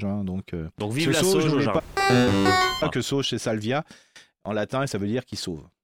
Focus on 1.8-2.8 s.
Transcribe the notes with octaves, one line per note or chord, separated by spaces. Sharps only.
G4
B2
G2
F#4
C6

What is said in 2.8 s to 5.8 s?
pas que sauge c'est salvia en latin et ça veut dire qu'il sauve.